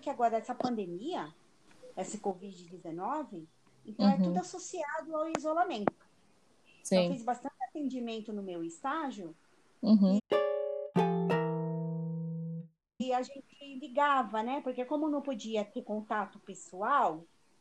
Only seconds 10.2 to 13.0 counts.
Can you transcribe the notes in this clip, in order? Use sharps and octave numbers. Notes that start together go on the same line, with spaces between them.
G#4 C#5 D5
F3 G4 A4 G#5
E3 A#4 E5